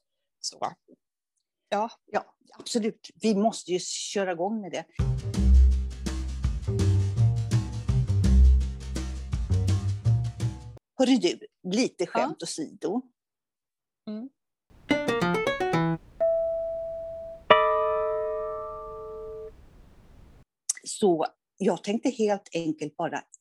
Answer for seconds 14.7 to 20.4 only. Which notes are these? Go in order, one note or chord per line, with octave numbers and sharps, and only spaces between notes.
D4
A#3
F3
A4
C#5
F#4
E3
E5
A4 D#5 B5 D6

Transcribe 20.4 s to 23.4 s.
Så jag tänkte helt enkelt bara